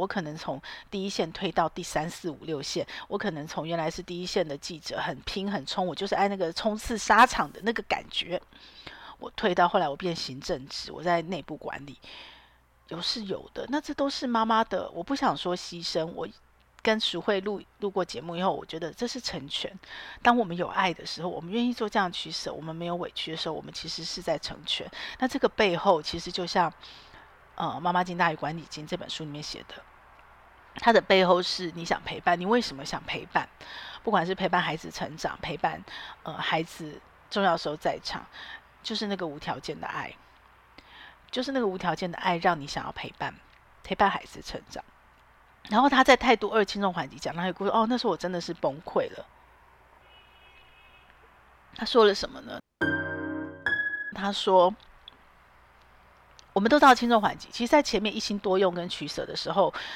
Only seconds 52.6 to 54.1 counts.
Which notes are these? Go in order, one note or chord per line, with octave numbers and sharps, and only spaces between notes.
F#2 D#3 G6
G#6